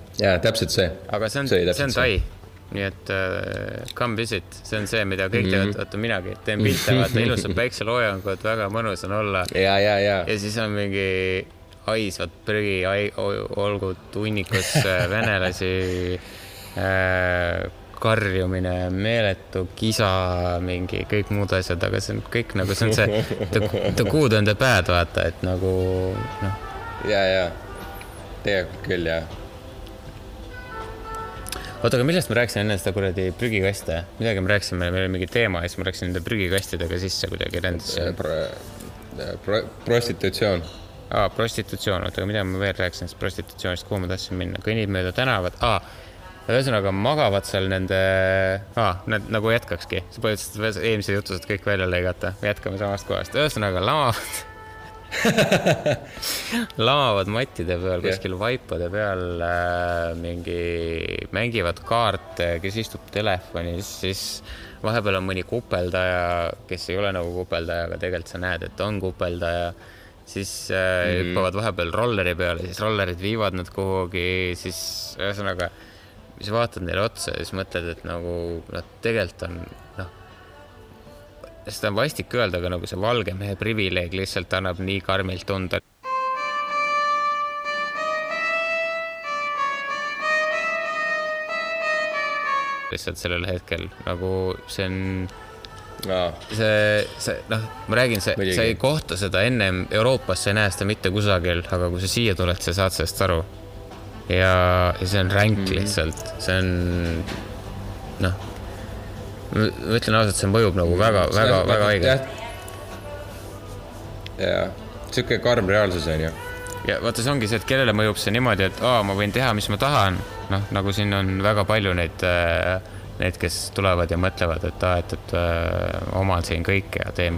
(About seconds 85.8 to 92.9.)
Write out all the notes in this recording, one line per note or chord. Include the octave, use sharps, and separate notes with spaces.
C5
D5
D5
D5
D#5
E5
D5
C#5
D5
D#5
E5
D#5
E5
D#5
D5
C#5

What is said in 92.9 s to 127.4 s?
lihtsalt sellel hetkel, nagu see on no.. see, see noh, ma räägin, see, sa ei kohta seda ennem Euroopas, sa ei näe seda mitte kusagil, aga kui sa siia tuled, sa saad sellest aru. ja, ja see on ränk mm -hmm. lihtsalt, see on noh, ma ütlen ausalt, see mõjub nagu väga, väga, väga haigelt jaa, sihuke karm reaalsus on ju. ja vaata, see ongi see, et kellele mõjub see niimoodi, et aa, ma võin teha, mis ma tahan. noh, nagu siin on väga palju neid, äh, need, kes tulevad ja mõtlevad, et aa, et, et äh, oman siin kõike ja teen,